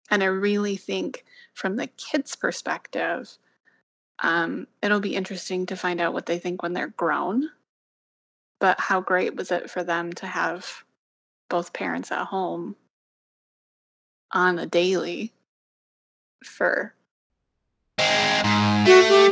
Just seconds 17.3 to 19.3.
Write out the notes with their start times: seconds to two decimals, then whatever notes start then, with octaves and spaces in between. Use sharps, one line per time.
17.99 G#3 C4
18.44 G#2
18.86 A3 F#4
19.08 G4